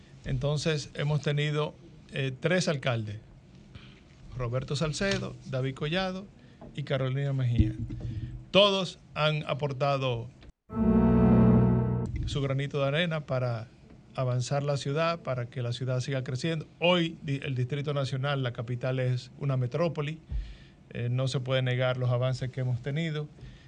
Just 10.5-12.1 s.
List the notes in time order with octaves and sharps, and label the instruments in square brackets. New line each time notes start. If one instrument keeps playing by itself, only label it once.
[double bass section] B1 E2 B2 F#3 A3 A#3